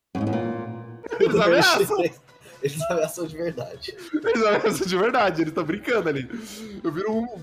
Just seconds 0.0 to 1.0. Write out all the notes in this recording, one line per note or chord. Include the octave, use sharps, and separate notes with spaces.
F#2
G#2
E2
A#2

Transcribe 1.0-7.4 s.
Eles ameaçam. chinês- Eles ameaçam de verdade. Eles ameaçam de verdade, eles estão brincando ali. Eu viro um.